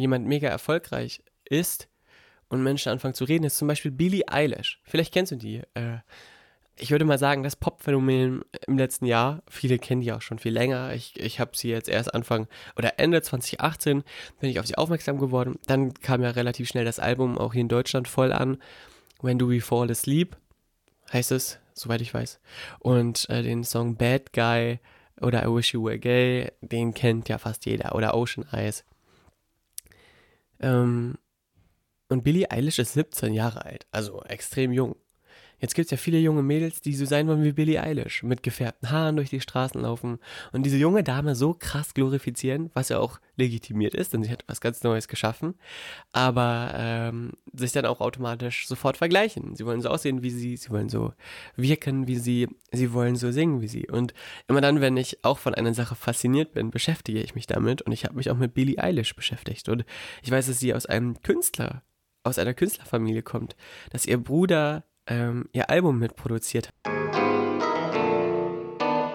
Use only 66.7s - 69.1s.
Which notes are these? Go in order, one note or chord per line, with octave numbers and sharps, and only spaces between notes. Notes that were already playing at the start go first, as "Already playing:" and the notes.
D#2 G#2 G#5
G#2 B3 F4 G4
E4 A#4 D#5 E5
E3
F2 A#2 D3 A3
D#3 B3 D4 D5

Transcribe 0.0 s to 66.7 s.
jemand mega erfolgreich ist, und Menschen anfangen zu reden, ist zum Beispiel Billie Eilish. Vielleicht kennst du die. Äh, ich würde mal sagen, das Pop-Phänomen im letzten Jahr, viele kennen die auch schon viel länger. Ich, ich habe sie jetzt erst Anfang oder Ende 2018 bin ich auf sie aufmerksam geworden. Dann kam ja relativ schnell das Album auch hier in Deutschland voll an. When Do We Fall Asleep heißt es, soweit ich weiß. Und äh, den Song Bad Guy oder I Wish You Were Gay, den kennt ja fast jeder. Oder Ocean Eyes. Ähm, und Billie Eilish ist 17 Jahre alt, also extrem jung. Jetzt gibt es ja viele junge Mädels, die so sein wollen wie Billie Eilish, mit gefärbten Haaren durch die Straßen laufen und diese junge Dame so krass glorifizieren, was ja auch legitimiert ist, denn sie hat was ganz Neues geschaffen, aber ähm, sich dann auch automatisch sofort vergleichen. Sie wollen so aussehen wie sie, sie wollen so wirken wie sie, sie wollen so singen wie sie. Und immer dann, wenn ich auch von einer Sache fasziniert bin, beschäftige ich mich damit und ich habe mich auch mit Billie Eilish beschäftigt und ich weiß, dass sie aus einem Künstler aus einer Künstlerfamilie kommt, dass ihr Bruder ähm, ihr Album mitproduziert